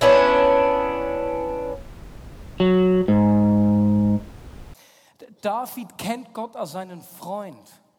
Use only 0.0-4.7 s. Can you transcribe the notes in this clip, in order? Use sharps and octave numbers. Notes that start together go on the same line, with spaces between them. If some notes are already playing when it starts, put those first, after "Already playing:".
B3 C#4 D4 E4
F#3
G#2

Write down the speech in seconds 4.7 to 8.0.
David kennt Gott als seinen Freund,